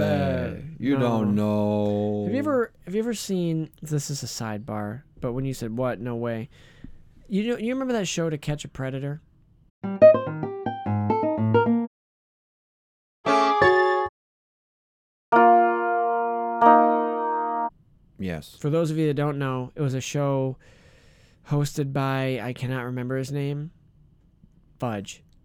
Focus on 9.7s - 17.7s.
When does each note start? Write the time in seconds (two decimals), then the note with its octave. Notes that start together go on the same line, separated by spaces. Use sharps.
9.84 G3
10.02 D#5
10.14 C5
10.26 D#3
10.43 G4
10.66 G5
10.86 G#2
11.10 A4
11.23 D#4
11.38 A2
11.54 A#4
11.66 A#3
13.26 A3 C#4 G#4 D6
13.62 F#4 C#5 A6
15.32 A#3 F4
16.61 A#3 D#4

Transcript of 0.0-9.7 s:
that. You No. don't know. Have you ever have you ever seen this is a sidebar, but when you said what, no way. You know you remember that show to catch a predator?